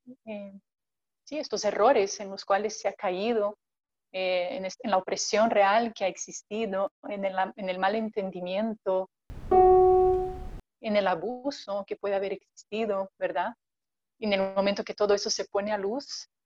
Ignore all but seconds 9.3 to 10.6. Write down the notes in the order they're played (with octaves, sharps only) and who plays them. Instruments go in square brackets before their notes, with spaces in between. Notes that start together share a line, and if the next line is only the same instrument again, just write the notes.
[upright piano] F#4